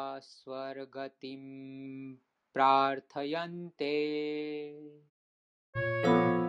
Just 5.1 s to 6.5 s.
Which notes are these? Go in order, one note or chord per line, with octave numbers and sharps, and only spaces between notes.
A#2 C#5
F3 B3 A4 F5 E6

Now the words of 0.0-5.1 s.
स्वर्गतिं प्रार्थयन्ते